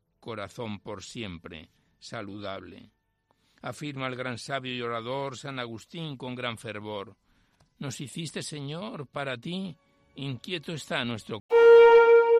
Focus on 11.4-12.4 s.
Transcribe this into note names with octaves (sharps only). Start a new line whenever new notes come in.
A#4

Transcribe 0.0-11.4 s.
corazón por siempre, saludable. Afirma el gran sabio y orador San Agustín con gran fervor, nos hiciste, Señor, para ti. Inquieto está nuestro